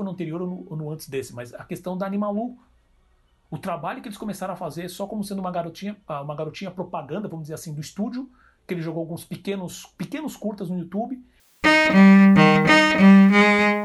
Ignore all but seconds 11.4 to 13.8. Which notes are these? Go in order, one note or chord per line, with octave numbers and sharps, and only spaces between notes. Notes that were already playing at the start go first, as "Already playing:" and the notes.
D#4
G3
D#3
D#4
G3
G#3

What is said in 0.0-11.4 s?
no anterior ou no, ou no, antes desse, mas a questão da Animalu. O trabalho que eles começaram a fazer só como sendo uma garotinha, ah, uma garotinha propaganda, vamos dizer assim, do estúdio, que ele jogou alguns pequenos, pequenos curtas no YouTube,